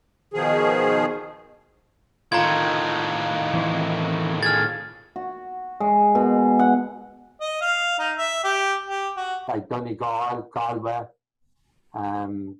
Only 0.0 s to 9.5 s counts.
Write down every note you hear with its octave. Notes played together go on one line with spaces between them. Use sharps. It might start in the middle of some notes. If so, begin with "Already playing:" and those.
B2 D#3 F3 G#4
A2 D#3 F4 A#5 G#6
E3 C4 E4
G#4 F6 G#6 A6
F#4
G#3
B2
F#5
D#5
F5
D#4
E5
G4
G4
F#4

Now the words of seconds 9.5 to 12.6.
like Donegal, Galway, um,